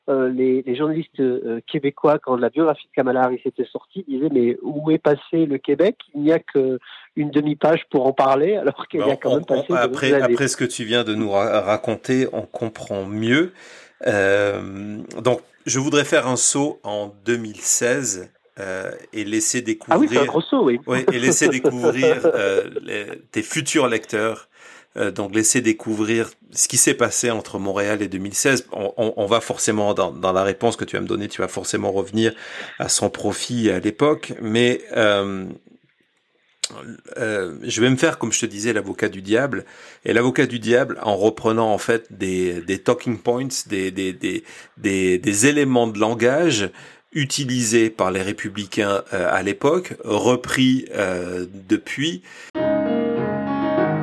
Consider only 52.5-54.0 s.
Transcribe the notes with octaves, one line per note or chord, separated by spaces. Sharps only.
F#2 C#3 G#3 D#4
A#3
F#2 C#3 G#3
C#4
D#4
G#2 D#3 G#3 F#4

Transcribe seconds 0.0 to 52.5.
euh, les, les, journalistes euh, québécois, quand la biographie de Kamala Harris était sortie, disaient mais où est passé le Québec? Il n'y a qu'une demi-page pour en parler, alors qu'il y a bah, quand même passé. après, après ce que tu viens de nous raconter, on comprend mieux. donc, je voudrais faire un saut en 2016 euh, et laisser découvrir. Ah oui, oui. et laisser découvrir euh, tes futurs lecteurs. Euh, donc laisser découvrir ce qui s'est passé entre Montréal et 2016. On, on, on va forcément dans, dans, la réponse que tu vas me donner, tu vas forcément revenir à son profit à l'époque, mais euh, je vais me faire, comme je te disais, l'avocat du diable. Et l'avocat du diable, en reprenant en fait des, des talking points, des, des, des, des, des éléments de langage utilisé par les républicains euh, à l'époque, repris euh, depuis,